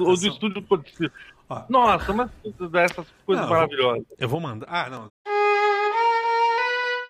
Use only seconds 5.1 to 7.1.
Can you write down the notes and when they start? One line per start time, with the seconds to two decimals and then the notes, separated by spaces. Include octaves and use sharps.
5.29 G#4
5.93 A#4
6.26 A#4
6.58 B4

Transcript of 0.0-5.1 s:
do canção- estúdio Codicil. Ó, Nossa, mas dessas coisas Não, maravilhosas. Eu vou mandar. Ah, não,